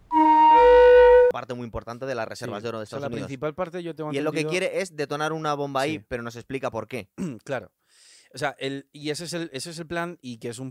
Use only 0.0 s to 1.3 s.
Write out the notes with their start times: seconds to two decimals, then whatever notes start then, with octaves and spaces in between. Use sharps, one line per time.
0.13 D#4 A#5
0.53 B4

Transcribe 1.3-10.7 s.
parte muy importante de las reservas Sí. de oro de O sea, Estados la Unidos. principal parte yo tengo Y él lo que entendido- quiere es detonar una bomba ahí, Sí. pero nos explica por qué. Claro. O sea, el, y ese es, el, ese es el plan y que es un